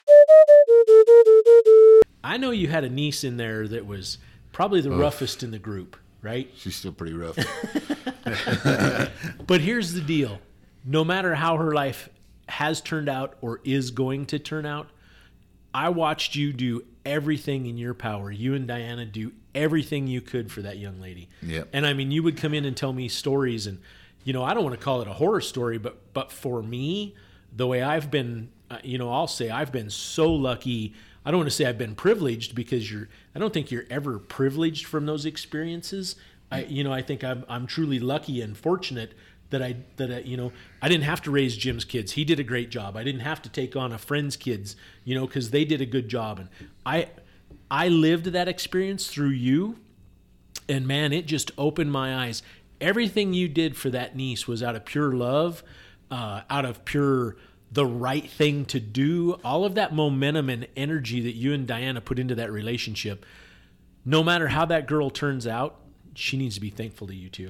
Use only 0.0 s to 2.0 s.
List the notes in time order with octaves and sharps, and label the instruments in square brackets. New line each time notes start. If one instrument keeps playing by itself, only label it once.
[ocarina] D5
D#5
D5
A#4
A4
A#4
A4
A#4
A4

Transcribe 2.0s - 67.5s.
I know you had a niece in there that was probably the roughest in the group, right? She's still pretty rough. But here's the deal no matter how her life has turned out or is going to turn out, I watched you do everything in your power. You and Diana do everything you could for that young lady. Yep. And I mean, you would come in and tell me stories, and you know, I don't want to call it a horror story, but but for me, the way I've been, uh, you know, I'll say I've been so lucky. I don't want to say I've been privileged because you're. I don't think you're ever privileged from those experiences. I, you know, I think I'm I'm truly lucky and fortunate that I that I, you know I didn't have to raise Jim's kids. He did a great job. I didn't have to take on a friend's kids, you know, because they did a good job. And I I lived that experience through you, and man, it just opened my eyes. Everything you did for that niece was out of pure love, uh, out of pure the right thing to do. All of that momentum and energy that you and Diana put into that relationship. No matter how that girl turns out, she needs to be thankful to you too,